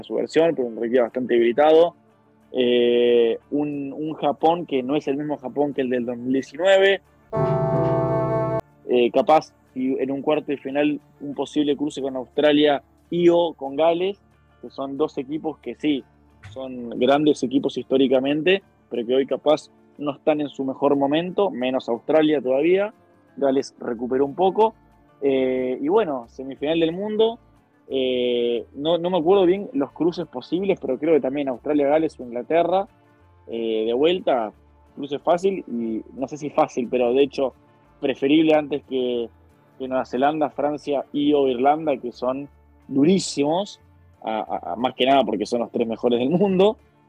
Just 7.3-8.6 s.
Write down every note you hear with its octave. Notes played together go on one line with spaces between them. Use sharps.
D2 C3 D#3 G3 A3
D2 C3 E3